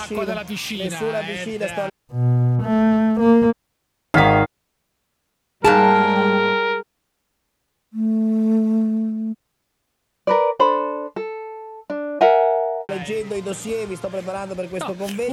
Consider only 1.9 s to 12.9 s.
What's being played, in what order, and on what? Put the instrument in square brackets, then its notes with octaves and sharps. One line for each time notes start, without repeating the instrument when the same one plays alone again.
[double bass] B2
A3
A#3
[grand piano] G#1 B6 [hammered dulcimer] D#3 F5
[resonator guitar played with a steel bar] G#2 A#3 A5 [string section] G3 G#3 G5 [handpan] G#4 [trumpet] A#4
[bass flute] A3
[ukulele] A#4 B4 D5
D4 A4 C5 B5
A4
D4
A#4 E5 F#5 G#5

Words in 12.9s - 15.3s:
leggendo i dossier, mi sto preparando per questo No, convegno.